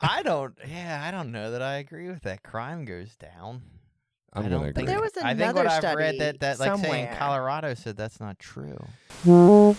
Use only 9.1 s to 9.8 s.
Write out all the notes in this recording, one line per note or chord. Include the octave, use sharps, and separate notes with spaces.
F3
G#3